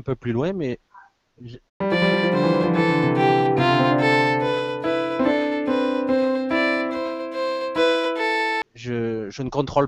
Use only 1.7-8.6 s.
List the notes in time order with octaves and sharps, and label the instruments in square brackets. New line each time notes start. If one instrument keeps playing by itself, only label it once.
[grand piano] G3
[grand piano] F3 [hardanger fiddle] D5
[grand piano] G3
F3
F3
[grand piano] D3 [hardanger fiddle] C5
[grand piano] E3
E3
F3
[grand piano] E3 [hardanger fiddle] A4
[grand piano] D3
C3
[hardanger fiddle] G4
[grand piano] C3 [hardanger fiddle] F4
[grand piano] D3
C4
D4
[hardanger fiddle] A4
B4
[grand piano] E4 [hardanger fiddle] B4
[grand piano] C4
[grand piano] D4 [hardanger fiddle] A4
[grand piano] C4 [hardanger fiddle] B4
[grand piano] C4 [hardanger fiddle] C5
[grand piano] E4 [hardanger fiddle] D5
[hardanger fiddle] C5
C5
[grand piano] E4 [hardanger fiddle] B4
[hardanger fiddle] A4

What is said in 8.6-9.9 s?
je, je ne contrôle